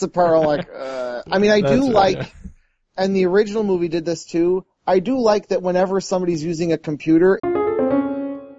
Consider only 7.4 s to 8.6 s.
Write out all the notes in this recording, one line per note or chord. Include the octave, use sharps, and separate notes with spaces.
F4
G#4
A4
C4
C#4